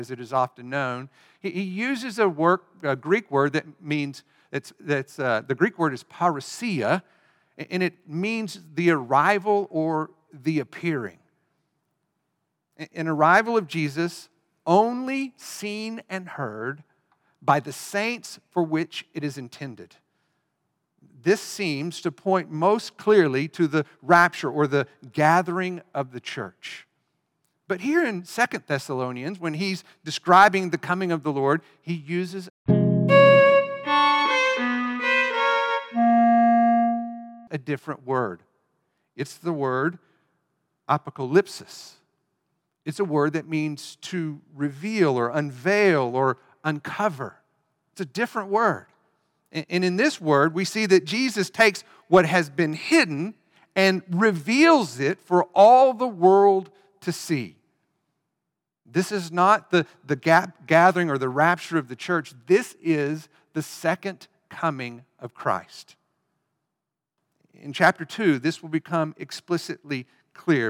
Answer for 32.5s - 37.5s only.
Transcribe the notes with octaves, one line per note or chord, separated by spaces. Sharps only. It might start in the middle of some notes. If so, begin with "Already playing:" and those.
C3 F3 G#3
C#5
D4 C#6
C5
B3
B4 C5
A#4 C#5
A#3